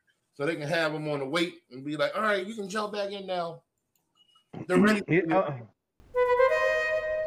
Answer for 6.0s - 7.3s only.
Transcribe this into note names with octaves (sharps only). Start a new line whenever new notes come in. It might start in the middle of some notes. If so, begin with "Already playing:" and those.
B4
B4
C5
D#5